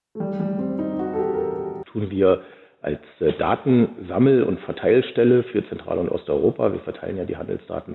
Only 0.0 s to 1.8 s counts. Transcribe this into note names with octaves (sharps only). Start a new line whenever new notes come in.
A3
G3
G3
C4
D#4
F#4
A4
G4
A#4
A4
G4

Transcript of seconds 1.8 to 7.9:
tun wir als Datensammel- und Verteilstelle für Zentral- und Osteuropa. Wir verteilen ja die Handelsdaten